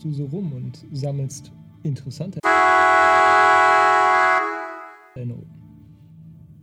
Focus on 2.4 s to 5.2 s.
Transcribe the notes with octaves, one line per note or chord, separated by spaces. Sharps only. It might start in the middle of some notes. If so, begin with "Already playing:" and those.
E4 F#4 G#4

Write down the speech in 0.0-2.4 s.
du so rum und sammelst interessante